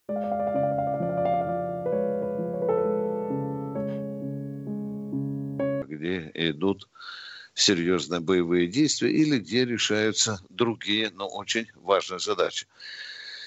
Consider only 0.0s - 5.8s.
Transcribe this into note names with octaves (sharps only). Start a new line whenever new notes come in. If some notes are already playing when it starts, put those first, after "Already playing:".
G#3 D5
F5
D5
F5
D5
F5
C#3 D5
F5
D5
F5
D5
F5
F3 D5
F5
D5
F5
D5
F5
F3 D5
B4
G#3 C#5
B4
F3
C#5
B4
A4
B4
G#3
C#3
G#3 C#5
C#3
G#3
C#3
C#3 C#5